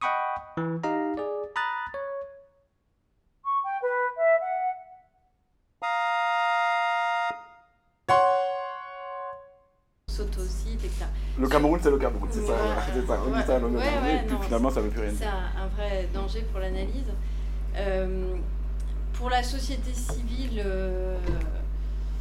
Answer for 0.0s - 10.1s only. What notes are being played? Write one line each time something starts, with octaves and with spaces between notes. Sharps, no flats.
D#5 F#5 G5 B5 C#6 D#6
E3
D#4 G4 D#5 F5 A#5
G#4 D5
A#5 B5 D#6 F#6 A6
C#5
C#6
G5
B4
E5
F#5
F5 A#5 D#6
C#5 F#5 C6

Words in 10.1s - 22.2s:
s'auto-cite, etc. Le Cameroun, c'est le Cameroun, c'est ça, c'est ça. On dit ça, et puis finalement, ça ne veut plus rien. C'est un, vrai danger pour l'analyse. Euh, pour la société civile, euh,